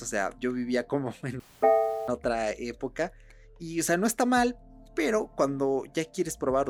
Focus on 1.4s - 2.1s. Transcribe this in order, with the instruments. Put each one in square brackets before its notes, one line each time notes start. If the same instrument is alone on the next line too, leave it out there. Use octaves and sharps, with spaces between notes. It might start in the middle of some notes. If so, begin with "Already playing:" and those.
[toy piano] A4 E5 G5